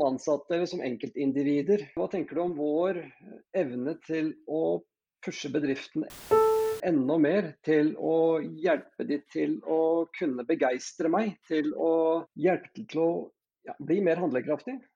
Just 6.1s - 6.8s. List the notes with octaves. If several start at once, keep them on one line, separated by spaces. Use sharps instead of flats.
A4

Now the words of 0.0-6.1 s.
ansatte eller som enkeltindivider, hva tenker du om vår evne til å pushe bedriften